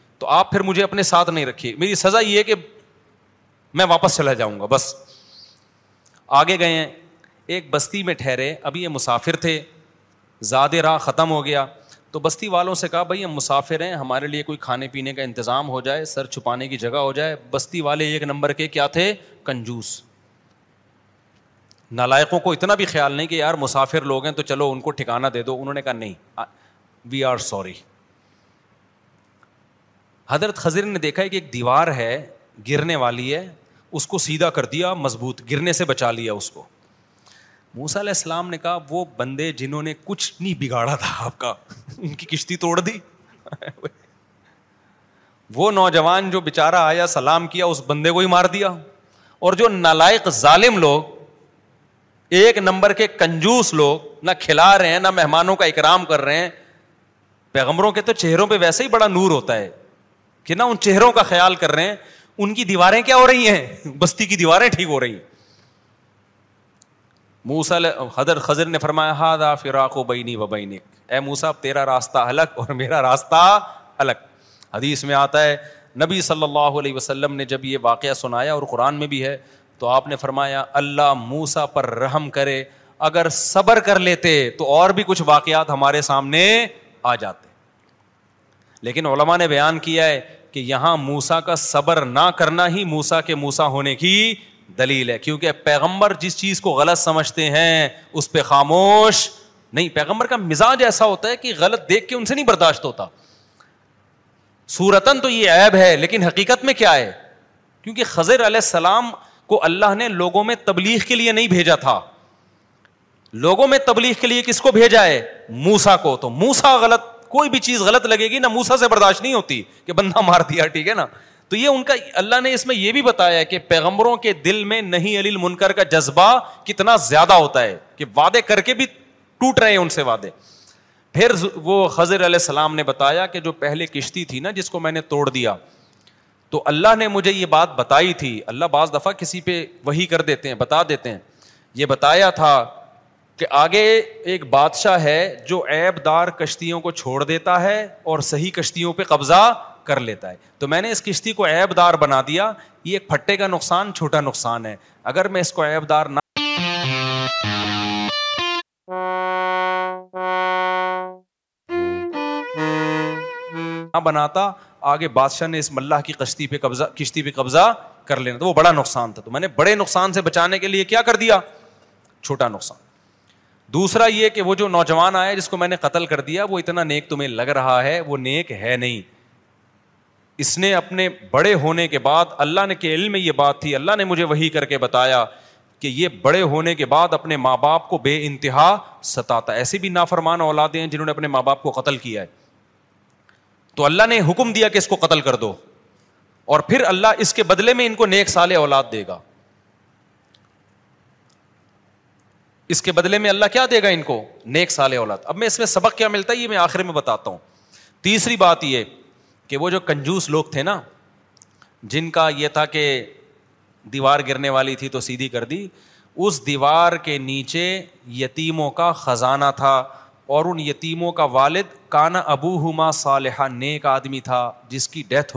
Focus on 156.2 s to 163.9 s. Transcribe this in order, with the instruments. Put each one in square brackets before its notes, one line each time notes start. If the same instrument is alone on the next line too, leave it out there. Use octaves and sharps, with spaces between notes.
[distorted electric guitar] D4
F3
C3
E5
G#2
G#2
D5
F4
[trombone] F#3
F#3
[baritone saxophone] F#2 [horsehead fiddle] F4
[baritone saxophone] D4 [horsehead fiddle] B4
[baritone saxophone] D#3
E3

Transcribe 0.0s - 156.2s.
تو آپ پھر مجھے اپنے ساتھ نہیں رکھیے۔ میری سزا یہ ہے کہ میں واپس چلا جاؤں گا، بس۔ آگے گئے ہیں، ایک بستی میں ٹھہرے، ابھی یہ مسافر تھے زیادہ راہ ختم ہو گیا۔ تو بستی والوں سے کہا، بھائی، ہم مسافر ہیں، ہمارے لیے کوئی کھانے پینے کا انتظام ہو جائے، سر چھپانے کی جگہ ہو جائے۔ بستی والے ایک نمبر کے کیا تھے؟ کنجوس۔ نالائقوں کو اتنا بھی خیال نہیں کہ یار مسافر لوگ ہیں تو چلو ان کو ٹھکانا دے دو۔ انہوں نے کہا، نہیں وی آر سوری حضرت خزر نے دیکھا ہے کہ ایک دیوار ہے، گرنے والی ہے، اس کو سیدھا کر دیا، مضبوط، گرنے سے بچا لیا اس کو۔ موسا علیہ السلام نے کہا، وہ بندے جنہوں نے کچھ نہیں بگاڑا تھا آپ کا، ان کی کشتی توڑ دی۔ وہ نوجوان جو بےچارا آیا، سلام کیا، اس بندے کو ہی مار دیا۔ اور جو نالائق ظالم لوگ، ایک نمبر کے کنجوس لوگ، نہ کھلا رہے ہیں، نہ مہمانوں کا اکرام کر رہے ہیں۔ پیغمبروں کے تو چہروں پہ ویسے ہی بڑا نور ہوتا ہے کہ نہ ان چہروں کا خیال کر رہے ہیں۔ ان کی دیواریں کیا ہو رہی ہیں؟ بستی کی دیواریں ٹھیک ہو رہی ہیں۔ موسا حضر خزر نے فرمایا ہاد فراق و بینی و بینک. اے موسا تیرا راستہ الگ اور میرا راستہ الگ۔ حدیث میں آتا ہے، نبی صلی اللہ علیہ وسلم نے جب یہ واقعہ سنایا اور قرآن میں بھی ہے، تو آپ نے فرمایا، اللہ موسا پر رحم کرے، اگر صبر کر لیتے تو اور بھی کچھ واقعات ہمارے سامنے آ جاتے۔ لیکن علماء نے بیان کیا ہے کہ یہاں موسا کا صبر نہ کرنا ہی موسا کے موسا ہونے کی دلیل ہے، کیونکہ پیغمبر جس چیز کو غلط سمجھتے ہیں، اس پہ خاموش نہیں۔ پیغمبر کا مزاج ایسا ہوتا ہے کہ غلط دیکھ کے ان سے نہیں برداشت ہوتا۔ سورتن تو یہ عیب ہے، لیکن حقیقت میں کیا ہے؟ کیونکہ خضر علیہ السلام کو اللہ نے لوگوں میں تبلیغ کے لیے نہیں بھیجا تھا۔ لوگوں میں تبلیغ کے لیے کس کو بھیجا ہے؟ موسا کو۔ تو موسا غلط، کوئی بھی چیز غلط لگے گی، نہ موسا سے برداشت نہیں ہوتی کہ بندہ مار دیا، ٹھیک ہے نا؟ تو یہ ان کا اللہ نے اس میں یہ بھی بتایا کہ پیغمبروں کے دل میں نہیں علی منکر کا جذبہ کتنا زیادہ ہوتا ہے کہ وعدے کر کے بھی ٹوٹ رہے ہیں ان سے وعدے۔ پھر وہ خضر علیہ السلام نے بتایا کہ جو پہلے کشتی تھی نا جس کو میں نے توڑ دیا، تو اللہ نے مجھے یہ بات بتائی تھی۔ اللہ بعض دفعہ کسی پہ وہی کر دیتے ہیں، بتا دیتے ہیں۔ یہ بتایا تھا کہ آگے ایک بادشاہ ہے جو ایب دار کشتیوں کو چھوڑ دیتا ہے اور صحیح کشتیوں پہ قبضہ کر لیتا ہے۔ تو میں نے اس کشتی کو ایب دار بنا دیا۔ یہ ایک پھٹے کا نقصان، چھوٹا نقصان ہے۔ اگر میں اس کو ایب دار نہ